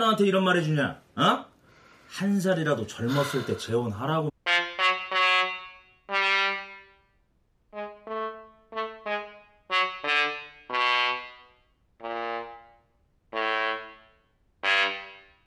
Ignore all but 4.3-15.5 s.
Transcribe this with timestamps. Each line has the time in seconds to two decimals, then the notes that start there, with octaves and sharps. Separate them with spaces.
4.47 F3
4.78 F#3
5.11 F#3
6.10 G3
7.74 G#3
8.07 A3
8.73 A3
9.06 G#3
9.71 F#3
10.04 D3
10.70 B2
12.01 A#2
13.33 A2
14.64 G2